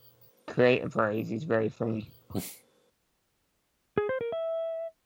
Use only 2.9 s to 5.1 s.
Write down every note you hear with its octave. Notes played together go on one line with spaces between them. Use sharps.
G#4
C5
A#4
E5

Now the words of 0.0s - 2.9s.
creator plays is very funny. a